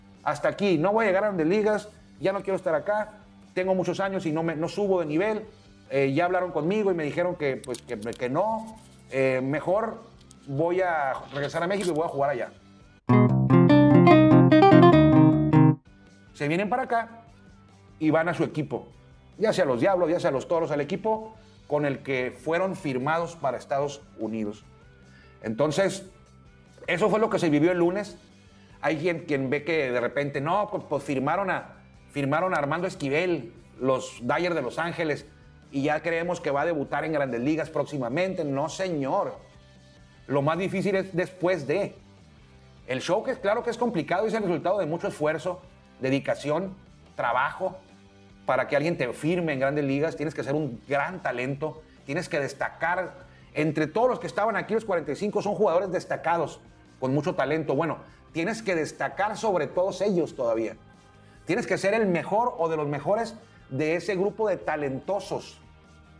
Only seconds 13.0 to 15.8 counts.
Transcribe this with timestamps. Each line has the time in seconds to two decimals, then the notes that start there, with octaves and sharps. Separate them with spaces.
13.09 B2 G#3
13.29 C2
13.50 C3 F3
13.69 C2 D4
13.90 C3 F3
14.07 F4
14.10 C2 D#4
14.31 C3 F3
14.51 C2 D#4
14.62 G4
14.71 C3 F3 D#4
14.82 F4
14.92 D2 D#4
15.12 C3 D#3
15.32 D2
15.53 C3 D#3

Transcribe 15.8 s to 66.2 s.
Se vienen para acá y van a su equipo, ya sea los Diablos, ya sea los Toros, al equipo con el que fueron firmados para Estados Unidos. Entonces, eso fue lo que se vivió el lunes. Hay quien, ve que de repente, no, pues, pues firmaron, a, firmaron a Armando Esquivel, los Dyers de Los Ángeles y ya creemos que va a debutar en grandes ligas próximamente. No, señor. Lo más difícil es después de. El show que es claro que es complicado es el resultado de mucho esfuerzo, dedicación, trabajo, para que alguien te firme en grandes ligas. Tienes que ser un gran talento, tienes que destacar. Entre todos los que estaban aquí, los 45 son jugadores destacados, con mucho talento. Bueno, tienes que destacar sobre todos ellos todavía. Tienes que ser el mejor o de los mejores de ese grupo de talentosos.